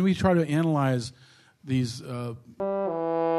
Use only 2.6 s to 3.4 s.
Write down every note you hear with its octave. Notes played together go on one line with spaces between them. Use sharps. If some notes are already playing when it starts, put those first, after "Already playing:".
Already playing: G3
E3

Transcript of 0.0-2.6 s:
we try to analyze these uh,